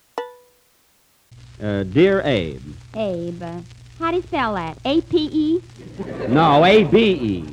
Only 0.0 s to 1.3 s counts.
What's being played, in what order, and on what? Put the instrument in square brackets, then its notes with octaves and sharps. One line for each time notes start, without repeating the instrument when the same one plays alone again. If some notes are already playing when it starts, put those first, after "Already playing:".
[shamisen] B4 A5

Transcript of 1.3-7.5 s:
Uh, dear Abe, Abe. How do you spell that? A P E? No, A B E.